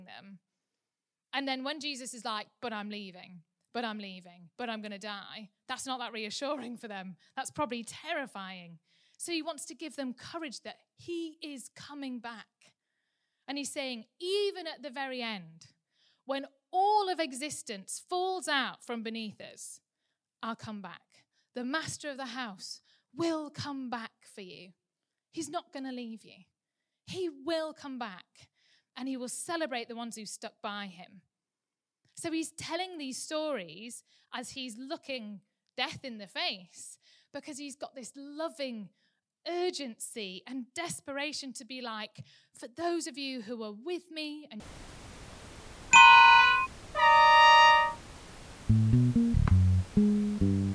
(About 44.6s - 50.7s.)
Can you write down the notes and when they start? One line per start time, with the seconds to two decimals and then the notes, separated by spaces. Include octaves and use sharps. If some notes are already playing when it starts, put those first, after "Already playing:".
45.93 B4 A#5 C6 D#7
46.97 D5 D#5 A#5
48.69 A2
48.93 B2
49.16 A#3
49.34 D1
49.51 F#2
49.97 G#3
50.41 G2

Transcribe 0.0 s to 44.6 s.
them. And then when Jesus is like, but I'm leaving, but I'm leaving, but I'm going to die, that's not that reassuring for them. That's probably terrifying. So he wants to give them courage that he is coming back. And he's saying, even at the very end, when all of existence falls out from beneath us, I'll come back. The master of the house will come back for you. He's not going to leave you. He will come back and he will celebrate the ones who stuck by him. So he's telling these stories as he's looking death in the face because he's got this loving urgency and desperation to be like, for those of you who are with me and